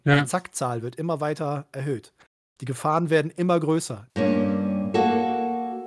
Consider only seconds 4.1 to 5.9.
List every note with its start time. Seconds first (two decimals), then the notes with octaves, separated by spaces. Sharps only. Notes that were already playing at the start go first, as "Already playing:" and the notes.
4.16 G2 A#3 C#4
4.94 A#3 F#4 A4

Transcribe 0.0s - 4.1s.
Ja. Die Zackzahl wird immer weiter erhöht. Die Gefahren werden immer größer.